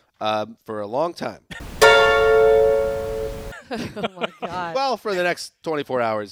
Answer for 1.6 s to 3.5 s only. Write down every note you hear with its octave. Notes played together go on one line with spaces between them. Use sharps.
A4 C#5 F5 A#5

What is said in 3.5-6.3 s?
oh my god. well, for the next 24 hours.